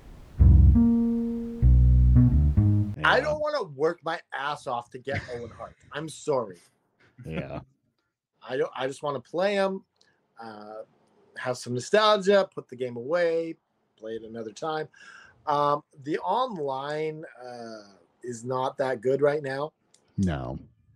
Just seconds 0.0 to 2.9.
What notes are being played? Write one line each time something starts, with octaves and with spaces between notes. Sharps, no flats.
C2 F2 G#2
A#3
B1
B2
D2
G#2